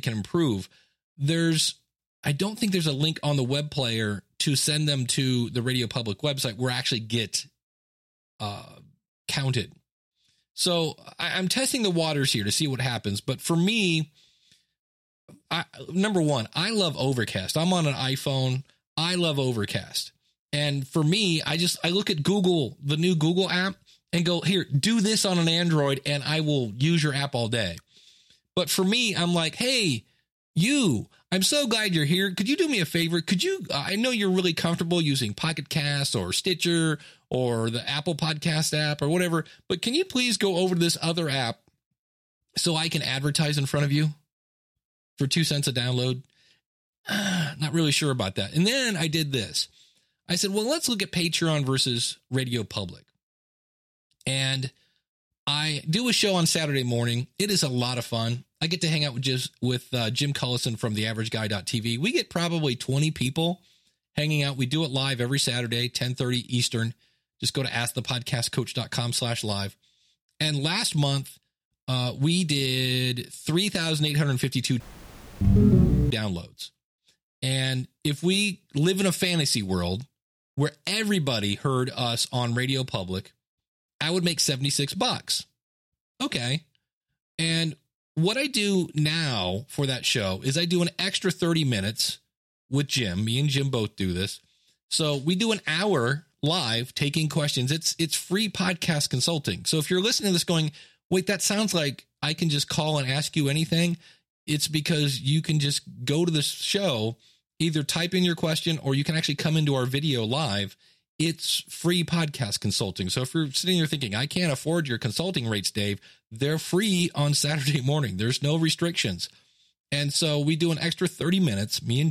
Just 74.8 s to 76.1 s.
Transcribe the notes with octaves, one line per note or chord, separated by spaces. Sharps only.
D1 G2
B2 G#3
D#2 F#3
B1 D3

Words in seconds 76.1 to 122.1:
downloads. And if we live in a fantasy world where everybody heard us on Radio Public, I would make 76 bucks. Okay. And what I do now for that show is I do an extra 30 minutes with Jim. Me and Jim both do this. So we do an hour live taking questions. It's it's free podcast consulting. So if you're listening to this going, "Wait, that sounds like I can just call and ask you anything." It's because you can just go to the show, either type in your question or you can actually come into our video live it's free podcast consulting. So if you're sitting there thinking, I can't afford your consulting rates, Dave, they're free on Saturday morning. There's no restrictions. And so we do an extra 30 minutes, me and